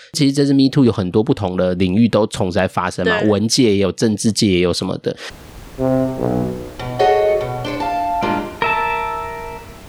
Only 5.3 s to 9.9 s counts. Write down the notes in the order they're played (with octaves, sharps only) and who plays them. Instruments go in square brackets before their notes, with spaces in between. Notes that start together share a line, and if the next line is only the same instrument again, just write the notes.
[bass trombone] C3
B1
[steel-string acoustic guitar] B2
F#4 G#4 A4 C#5 D#5 F#5
B2
D4 C5 C#5
F5 A5
G3 G#3 A#3 D4 F4
[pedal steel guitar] A#4 E5 A5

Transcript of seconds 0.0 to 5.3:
其实这次 Me Too 有很多不同的领域都同时在发生嘛，文界也有，政治界也有什么的。